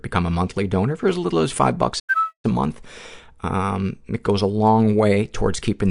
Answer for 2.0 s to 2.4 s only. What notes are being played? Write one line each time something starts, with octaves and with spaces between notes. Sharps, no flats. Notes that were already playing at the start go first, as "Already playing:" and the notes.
G6
E6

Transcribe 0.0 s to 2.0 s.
become a monthly donor for as little as five bucks